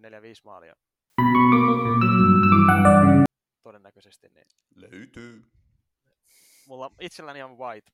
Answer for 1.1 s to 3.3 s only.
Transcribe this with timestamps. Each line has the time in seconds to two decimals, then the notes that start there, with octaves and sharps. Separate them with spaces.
1.18 B2 B5
1.35 B2 C#6
1.52 A#3 D6
1.68 A#3
1.85 A#2
2.01 F#3 E6
2.19 G2
2.35 G2
2.43 E6
2.52 E3 D6
2.69 G2 F#5
2.85 G2 D5
3.02 C#3